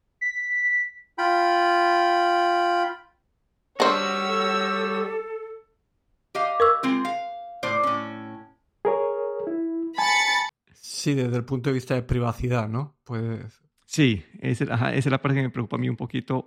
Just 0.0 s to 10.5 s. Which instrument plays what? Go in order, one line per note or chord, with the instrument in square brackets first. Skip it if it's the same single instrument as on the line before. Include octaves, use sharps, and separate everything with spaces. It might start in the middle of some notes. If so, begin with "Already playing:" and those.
[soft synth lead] B6
[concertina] F4 G5 B5
[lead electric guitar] G3 F#4 [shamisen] D4 C5 [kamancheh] C#5 E6
[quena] A4
[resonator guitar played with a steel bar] G4 D#5 F5
[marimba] A#4 C#6 E6
[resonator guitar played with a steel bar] G#3 C4 F4
F5
A2 C5 D5
A2 C#4
[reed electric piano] G#4 A#4 C#5
E4
[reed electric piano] G#5 A5 [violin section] B5 A6 C#7